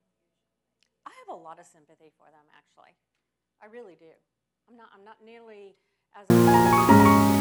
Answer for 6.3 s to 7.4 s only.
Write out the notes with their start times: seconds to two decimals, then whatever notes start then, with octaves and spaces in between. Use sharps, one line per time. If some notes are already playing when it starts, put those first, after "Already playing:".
Already playing: A#2 F3 A#3
6.47 G#5
6.54 A#5
6.66 G#5
6.73 C#6
6.78 D#6
6.89 G#2 G#3 C#4 A#5
7.00 A#5
7.06 C#6